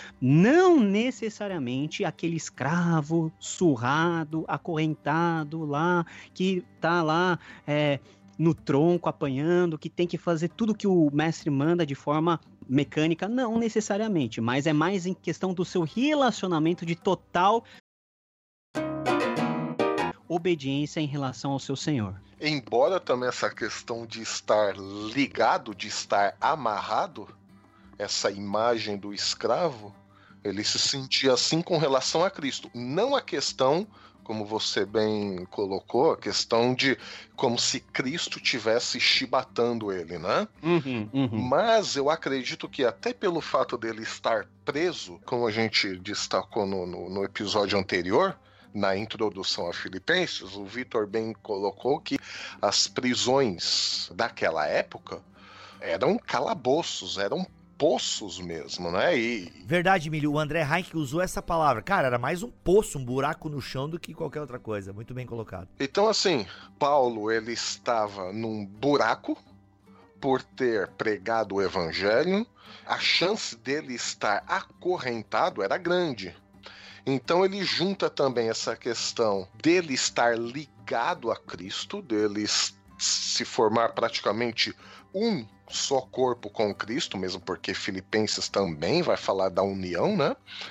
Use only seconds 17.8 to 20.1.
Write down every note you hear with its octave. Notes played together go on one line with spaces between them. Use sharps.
C#2 D#4
D4 F4 G#4 B4 D#5 F#5
A#3 F4 B4 C5 D#5
D#3 E3 A#3 B3 C#4
D#4 G4 A#4 D5 D#5 F5
E2 G2 F4 B4 G#5 A#5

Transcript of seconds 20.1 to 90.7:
obediência em relação ao seu senhor. Embora também essa questão de estar ligado, de estar amarrado, essa imagem do escravo, ele se sentia assim com relação a Cristo. Não a questão como você bem colocou, a questão de como se Cristo tivesse chibatando ele, né? Uhum, uhum. Mas eu acredito que até pelo fato dele estar preso, como a gente destacou no, no, no episódio anterior, na introdução a Filipenses, o Vitor bem colocou que as prisões daquela época eram calabouços, eram poços mesmo, né? E... Verdade, Milho. O André Heinck usou essa palavra. Cara, era mais um poço, um buraco no chão do que qualquer outra coisa. Muito bem colocado. Então, assim, Paulo, ele estava num buraco por ter pregado o evangelho. A chance dele estar acorrentado era grande. Então ele junta também essa questão dele estar ligado a Cristo, dele se formar praticamente um só corpo com Cristo, mesmo porque Filipenses também vai falar da união, né?